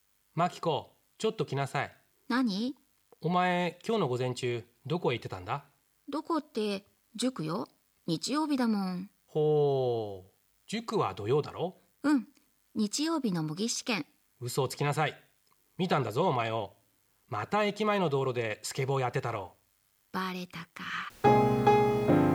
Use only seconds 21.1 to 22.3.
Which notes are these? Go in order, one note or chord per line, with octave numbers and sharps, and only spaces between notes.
C2 A#2 G#3 C4 G#4 G#5
G#4 G#5
G2 D3 F3 C4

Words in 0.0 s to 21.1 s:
マキコちょっと来なさい。何？お前今日の午前中どこへ行ってたんだ？どこって塾よ？日曜日だもん。ほう。塾は土曜だろ？うん。日曜日の模擬試験。嘘をつきなさい。見たんだぞお前を。また駅前の道路でスケボーやってたろ。バレたか。